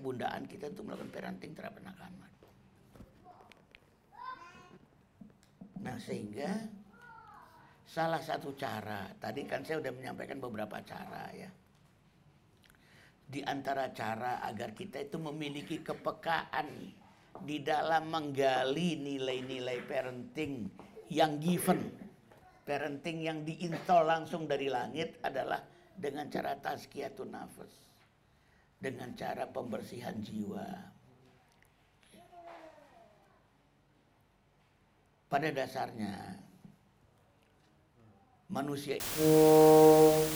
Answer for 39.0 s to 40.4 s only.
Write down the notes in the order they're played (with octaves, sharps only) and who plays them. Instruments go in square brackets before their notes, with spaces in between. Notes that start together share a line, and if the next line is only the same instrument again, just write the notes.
[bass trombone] D#3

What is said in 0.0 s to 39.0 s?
bundaan kita untuk melakukan parenting terhadap anak-anak nah sehingga salah satu cara. Tadi kan saya sudah menyampaikan beberapa cara ya. Di antara cara agar kita itu memiliki kepekaan di dalam menggali nilai-nilai parenting yang given. Parenting yang diinstal langsung dari langit adalah dengan cara tazkiyatun nafas. Dengan cara pembersihan jiwa. Pada dasarnya manusia